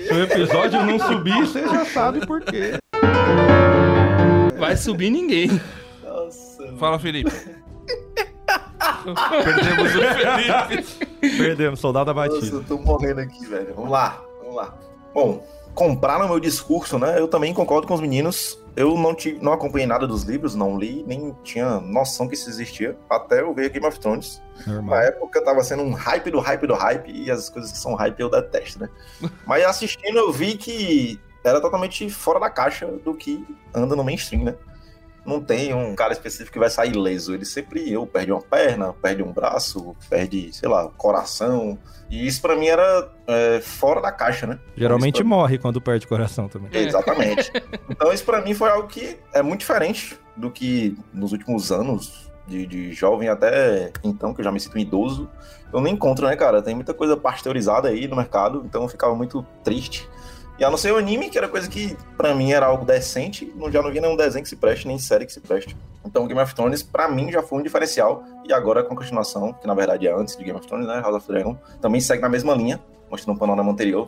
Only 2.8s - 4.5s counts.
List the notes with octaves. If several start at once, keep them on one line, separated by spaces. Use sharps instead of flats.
A4
F#2 A#4
B4
D3 F3 B4
D5
F#2 C#5
D3 F3
G2
D3 F3